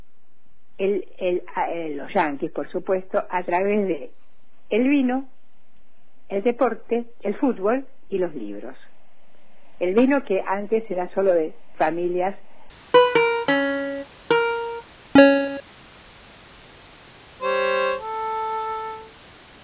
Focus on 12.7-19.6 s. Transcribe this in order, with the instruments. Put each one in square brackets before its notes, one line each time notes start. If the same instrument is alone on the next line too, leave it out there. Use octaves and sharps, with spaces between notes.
[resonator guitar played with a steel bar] B4
A#4
C#4
A#4
[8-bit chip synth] C#4 C#5
[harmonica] G3 C5 C#5
A4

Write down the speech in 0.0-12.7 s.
el, el, los yanquis, por supuesto, a través de el vino, el deporte, el fútbol y los libros. El vino que antes era solo de familias